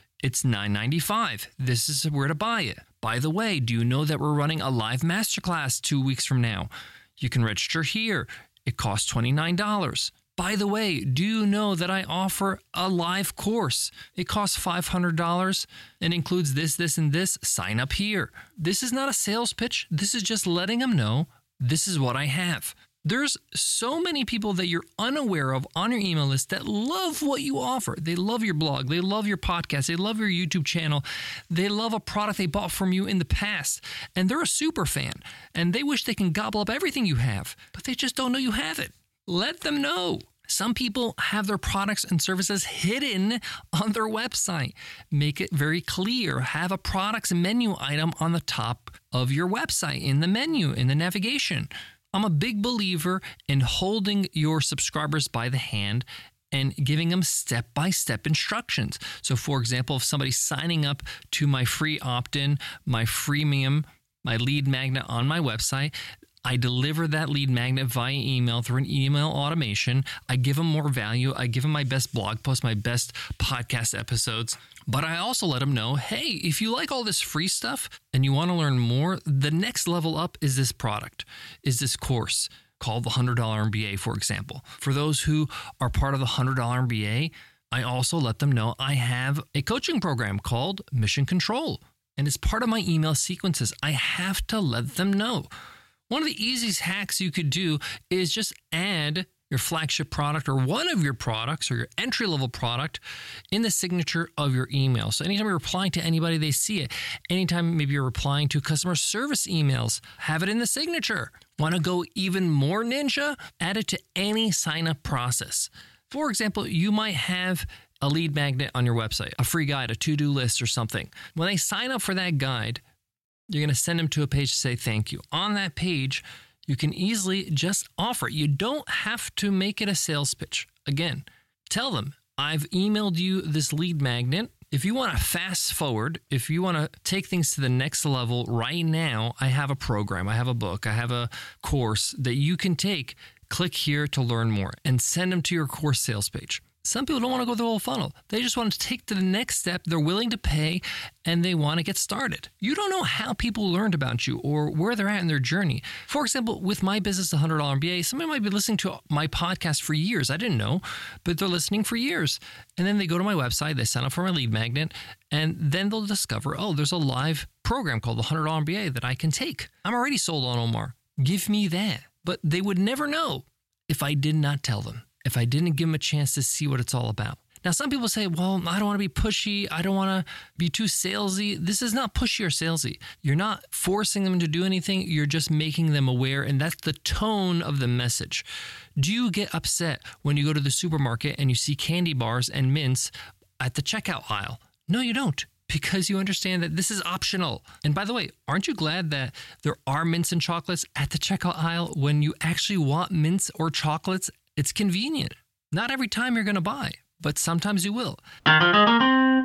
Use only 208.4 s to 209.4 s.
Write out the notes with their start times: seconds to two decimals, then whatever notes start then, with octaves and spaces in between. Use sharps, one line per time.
208.47 D#3
208.61 F3
208.74 G#3
208.87 A#3
209.01 C4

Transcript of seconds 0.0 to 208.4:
It's $9.95. This is where to buy it. By the way, do you know that we're running a live masterclass two weeks from now? You can register here. It costs $29. By the way, do you know that I offer a live course? It costs $500 and includes this, this, and this. Sign up here. This is not a sales pitch. This is just letting them know this is what I have. There's so many people that you're unaware of on your email list that love what you offer. They love your blog, they love your podcast, they love your YouTube channel, they love a product they bought from you in the past, and they're a super fan and they wish they can gobble up everything you have, but they just don't know you have it. Let them know. Some people have their products and services hidden on their website. Make it very clear. Have a products menu item on the top of your website in the menu, in the navigation. I'm a big believer in holding your subscribers by the hand and giving them step by step instructions. So, for example, if somebody's signing up to my free opt in, my freemium, my lead magnet on my website, I deliver that lead magnet via email through an email automation. I give them more value. I give them my best blog posts, my best podcast episodes. But I also let them know hey, if you like all this free stuff and you want to learn more, the next level up is this product, is this course called the $100 MBA, for example. For those who are part of the $100 MBA, I also let them know I have a coaching program called Mission Control. And it's part of my email sequences. I have to let them know. One of the easiest hacks you could do is just add your flagship product or one of your products or your entry level product in the signature of your email. So anytime you're replying to anybody, they see it. Anytime maybe you're replying to customer service emails, have it in the signature. Want to go even more ninja? Add it to any sign up process. For example, you might have a lead magnet on your website, a free guide, a to do list, or something. When they sign up for that guide, you're going to send them to a page to say thank you. On that page, you can easily just offer it. You don't have to make it a sales pitch. Again, tell them, I've emailed you this lead magnet. If you want to fast forward, if you want to take things to the next level right now, I have a program, I have a book, I have a course that you can take. Click here to learn more and send them to your course sales page. Some people don't want to go the whole funnel. They just want to take to the next step. They're willing to pay and they want to get started. You don't know how people learned about you or where they're at in their journey. For example, with my business, the $100 MBA, somebody might be listening to my podcast for years. I didn't know, but they're listening for years. And then they go to my website, they sign up for my lead magnet, and then they'll discover, oh, there's a live program called the $100 MBA that I can take. I'm already sold on Omar. Give me that. But they would never know if I did not tell them if I didn't give them a chance to see what it's all about. Now, some people say, well, I don't want to be pushy. I don't want to be too salesy. This is not pushy or salesy. You're not forcing them to do anything. You're just making them aware. And that's the tone of the message. Do you get upset when you go to the supermarket and you see candy bars and mints at the checkout aisle? No, you don't because you understand that this is optional. And by the way, aren't you glad that there are mints and chocolates at the checkout aisle when you actually want mints or chocolates it's convenient. Not every time you're going to buy, but sometimes you will.